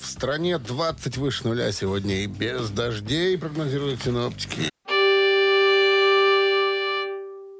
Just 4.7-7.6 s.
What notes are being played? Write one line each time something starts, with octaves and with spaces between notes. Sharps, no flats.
G4 D5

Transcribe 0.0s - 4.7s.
В стране 20 выше нуля сегодня. И без дождей прогнозируют синоптики.